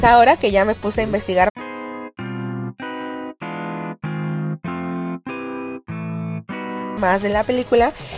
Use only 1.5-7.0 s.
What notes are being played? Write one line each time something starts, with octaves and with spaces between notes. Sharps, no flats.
B3 D#4 G#4 C5
B2 G3 C4 F4
C4 D#4 F#4 B4
E3 G#3 B3 D4 F4
D#3 G#3 C4 F4
F3 A3 C4 F4
C4 E4 G4 B4
A2 E3 A3
G3 B3 D#4 F#4 B4